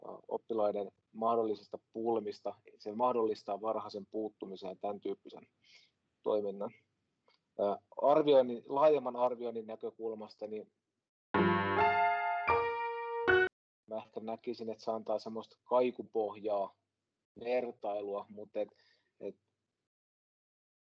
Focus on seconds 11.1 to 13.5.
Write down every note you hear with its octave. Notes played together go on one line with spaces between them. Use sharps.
G2 F3
G#4 F5 A5
A#4 D6 D7
F#4 F#6